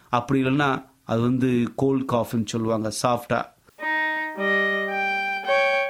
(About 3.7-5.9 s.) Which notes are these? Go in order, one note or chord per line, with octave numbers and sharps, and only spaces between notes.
D#4
G3 D#5
G5
C#5 G5